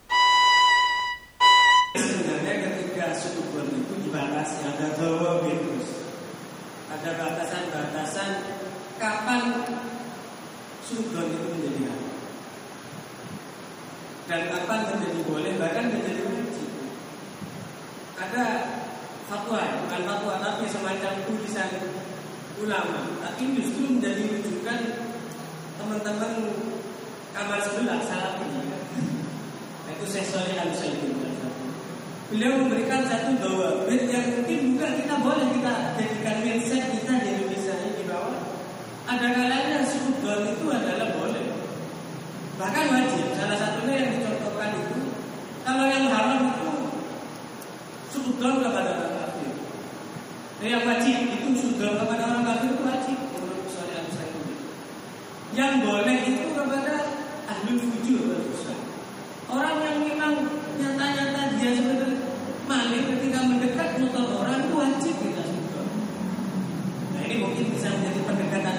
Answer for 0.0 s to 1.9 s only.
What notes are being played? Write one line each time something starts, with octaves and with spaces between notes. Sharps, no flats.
B5
B5